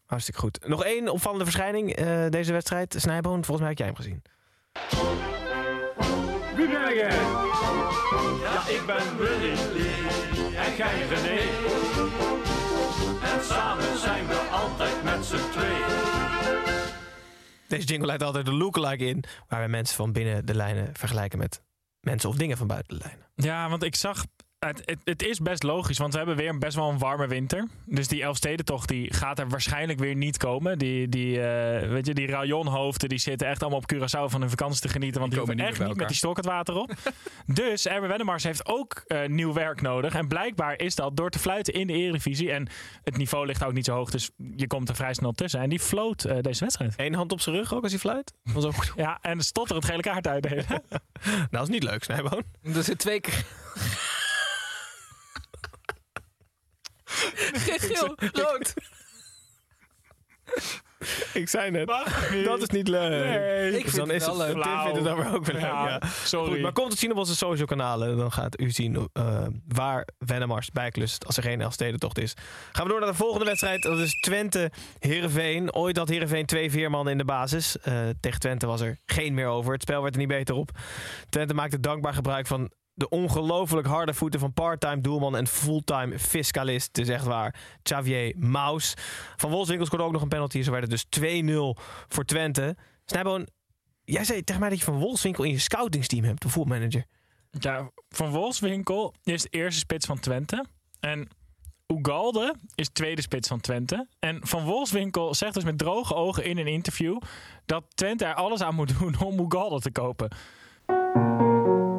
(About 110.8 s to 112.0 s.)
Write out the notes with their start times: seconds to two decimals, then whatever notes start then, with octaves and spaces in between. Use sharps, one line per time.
110.89 F#4
111.15 A#2
111.39 A#3
111.65 F#3